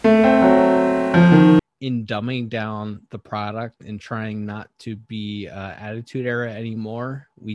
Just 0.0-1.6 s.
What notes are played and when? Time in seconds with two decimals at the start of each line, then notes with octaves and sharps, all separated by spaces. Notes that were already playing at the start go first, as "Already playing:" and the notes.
0.04 A3
0.24 C4
0.42 F#3
1.14 F3
1.32 D#3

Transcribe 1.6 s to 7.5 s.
in dumbing down the product and trying not to be uh, attitude era anymore we